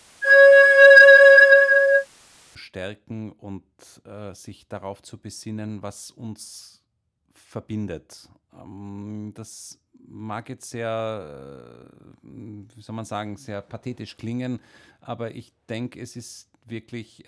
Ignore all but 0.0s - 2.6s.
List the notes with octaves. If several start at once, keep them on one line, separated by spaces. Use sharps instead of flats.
C#5 G#6